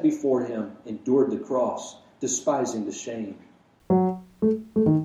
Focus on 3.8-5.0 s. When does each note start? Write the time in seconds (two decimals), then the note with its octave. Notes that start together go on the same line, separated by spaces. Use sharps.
3.90 F#3
4.42 A3
4.76 A3
4.86 D#3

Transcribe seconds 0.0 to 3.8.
before Him endured the cross despising the shame.